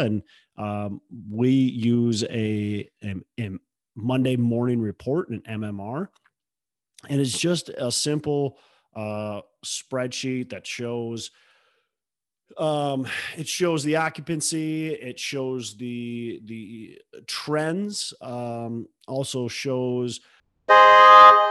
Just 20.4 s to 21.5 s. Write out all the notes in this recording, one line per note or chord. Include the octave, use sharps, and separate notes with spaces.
G#4 C5 D#5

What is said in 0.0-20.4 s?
And um, we use a, a, a monday morning report an mmr and it's just a simple uh, spreadsheet that shows um, it shows the occupancy it shows the the trends um, also shows